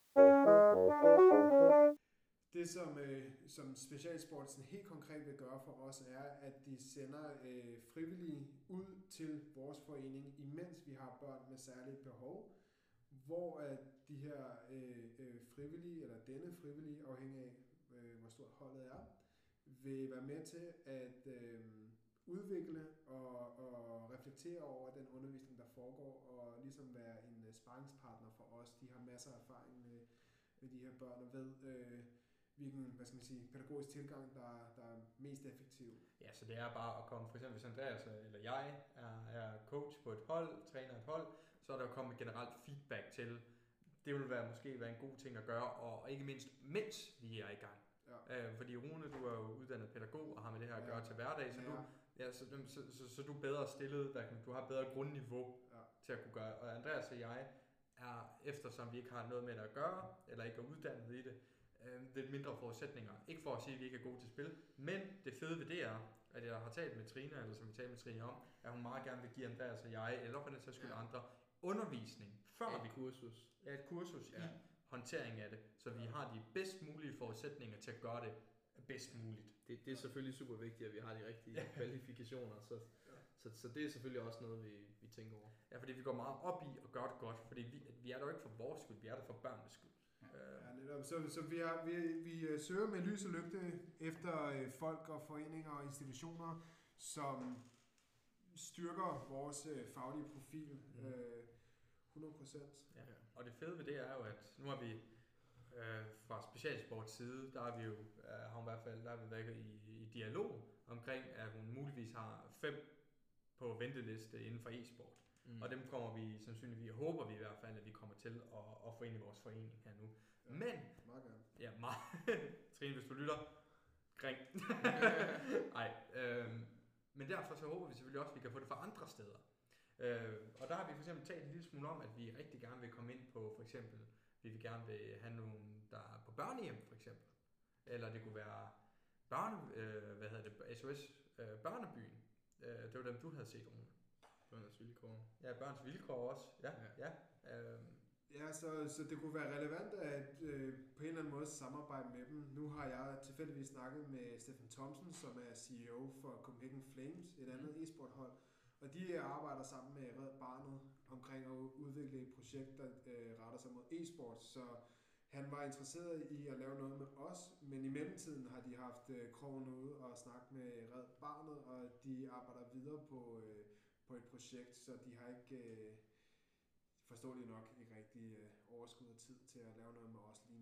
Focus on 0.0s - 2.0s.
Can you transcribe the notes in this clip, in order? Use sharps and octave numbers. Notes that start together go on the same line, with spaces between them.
F#2 C#4
E3 G#3
F#2
D4
E3 D4
F#4
G#2 D4
C#4
E3
D4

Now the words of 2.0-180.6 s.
Det, som, øh, som Specialsportsen helt konkret vil gøre for os, er, at de sender øh, frivillige ud til vores forening, imens vi har børn med særlige behov, hvor at de her øh, øh, frivillige, eller denne frivillige, afhængig af øh, hvor stort holdet er, vil være med til at øh, udvikle og, og reflektere over den undervisning, der foregår, og ligesom være en øh, sparringspartner for os. De har masser af erfaring med, med de her børn og ved, øh, hvilken hvad skal man sige, pædagogisk tilgang, der, der er mest effektiv. Ja, så det er bare at komme, for eksempel hvis Andreas eller jeg er, er coach på et hold, træner et hold, så er der jo kommet generelt feedback til, det vil være måske være en god ting at gøre, og ikke mindst, mens vi er i gang. Ja. Øh, fordi Rune, du er jo uddannet pædagog og har med det her at Ja. gøre til hverdag, så, Ja. du, ja, så, så, så, så, du er bedre stillet, man- du har bedre grundniveau Ja. til at kunne gøre. Og Andreas og jeg er, eftersom vi ikke har noget med det at gøre, eller ikke er uddannet i det, øh, lidt mindre forudsætninger. Ikke for at sige, at vi ikke er gode til spil, men det fede ved det er, at jeg har talt med Trine, eller som vi talte med Trine om, at hun meget gerne vil give Andreas og jeg, eller for den sags skyld Ja. andre, undervisning, før vi Et kursus. ja, et kursus ja. Ja. i håndtering af det, så vi har de bedst mulige forudsætninger til at gøre det bedst muligt. Det, det er selvfølgelig super vigtigt, at vi har de rigtige kvalifikationer, så, så, så det er selvfølgelig også noget, vi, vi tænker over. Ja, fordi vi går meget op i at gøre det godt, fordi vi, vi er der jo ikke for vores skyld, vi er der for børnenes skyld. Ja, netop. Så, så vi, har, vi, vi øh, søger med lys og lygte efter øh, folk og foreninger og institutioner, som styrker vores øh, faglige profil Mm. øh, 100 procent. Ja. Og det fede ved det er jo, at nu har vi øh, fra specialsports side, der har vi jo, øh, har hun i hvert fald, der har vi været i, i dialog omkring, at hun muligvis har fem på venteliste inden for e-sport. Mm. Og dem kommer vi sandsynligvis, håber vi i hvert fald, at vi kommer til at, at få ind i vores forening her nu. Ja. Men, Meget gerne. ja, meget, Trine, hvis du lytter, kring. Nej, øh, men derfor så håber vi selvfølgelig også, at vi kan få det fra andre steder. Øh, og der har vi for eksempel talt en lille smule om, at vi rigtig gerne vil komme ind på, for eksempel, vi vil gerne vil have nogen, der er på børnehjem, for eksempel. Eller det kunne være børne, øh, hvad hedder det, SOS øh, Børnebyen. Øh, det var dem, du havde set, Rune. Børnenes vilkår. Ja, børns vilkår også. Ja, ja. ja. Øh, Ja, så, så det kunne være relevant at øh, på en eller anden måde samarbejde med dem. Nu har jeg tilfældigvis snakket med Stefan Thomsen, som er CEO for Copenhagen Flames, et andet Mm. e-sporthold. Og de arbejder sammen med Red Barnet omkring at udvikle et projekt, der øh, retter sig mod e-sport. Så han var interesseret i at lave noget med os, men i mellemtiden har de haft øh, krogen ude og snakket med Red Barnet, og de arbejder videre på, øh, på et projekt, så de har ikke... Øh, forståeligt nok ikke rigtig øh, overskud af tid til at lave noget med os lige